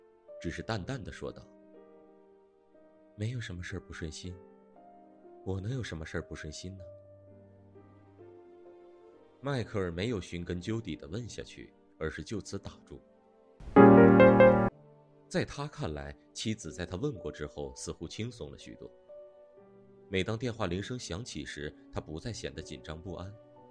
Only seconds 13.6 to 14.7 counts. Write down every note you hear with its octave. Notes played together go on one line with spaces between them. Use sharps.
A#2 G3 C#4 G#4
A#4
C5
C5